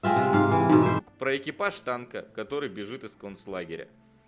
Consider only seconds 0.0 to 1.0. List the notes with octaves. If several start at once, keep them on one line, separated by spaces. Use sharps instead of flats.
G#3 C4 F4 E5
C3
G#2 F5
E3
G#2 B2
C5 E5